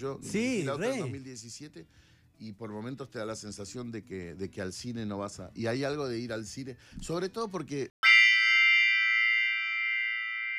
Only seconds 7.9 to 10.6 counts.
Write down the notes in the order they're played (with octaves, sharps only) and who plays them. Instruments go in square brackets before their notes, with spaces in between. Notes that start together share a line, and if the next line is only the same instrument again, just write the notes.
[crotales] E6 G6 B6 C7 D7 F7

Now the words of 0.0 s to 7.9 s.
Yo Sí, la otra en 2017 y por momentos te da la sensación de que, de que al cine no vas a. Y hay algo de ir al cine, sobre todo porque.